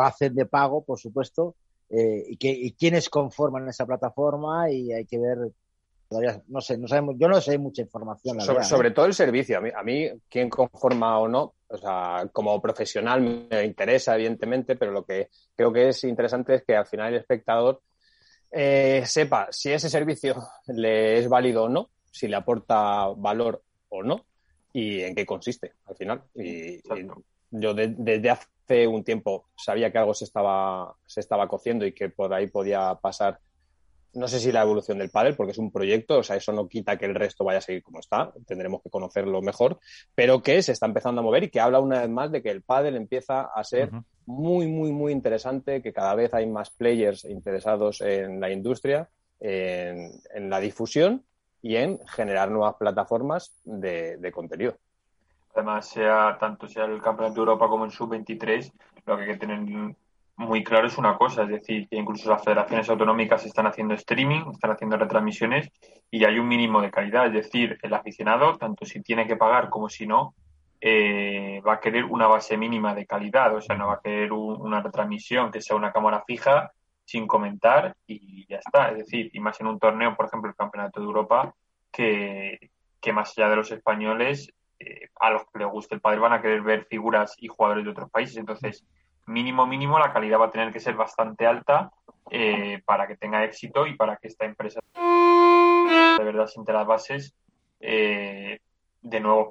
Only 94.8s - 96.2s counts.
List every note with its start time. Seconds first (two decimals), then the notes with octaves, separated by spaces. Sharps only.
94.98 F4
95.86 E4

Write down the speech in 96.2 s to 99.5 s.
de verdad siente las bases eh, de nuevos